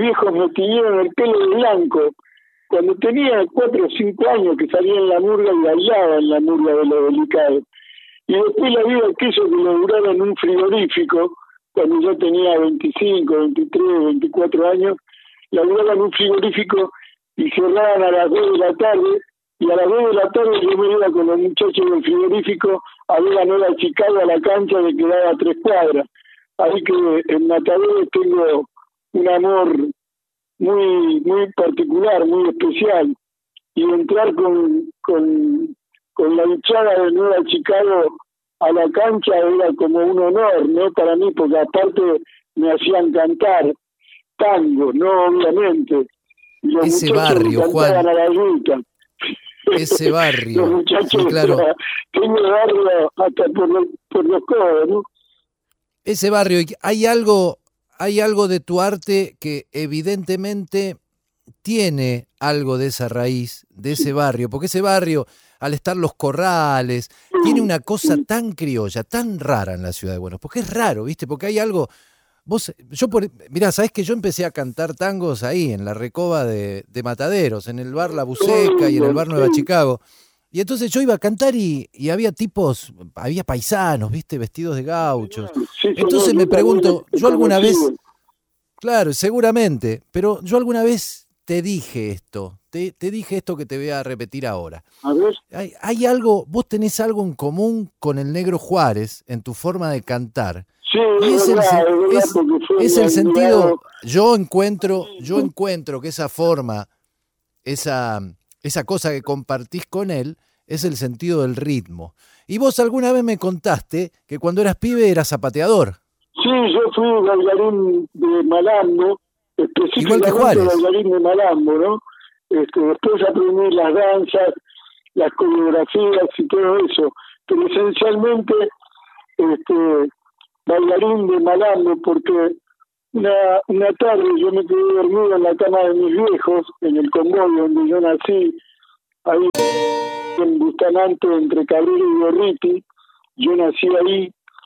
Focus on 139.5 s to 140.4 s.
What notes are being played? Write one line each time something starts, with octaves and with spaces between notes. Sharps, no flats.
D4 A#4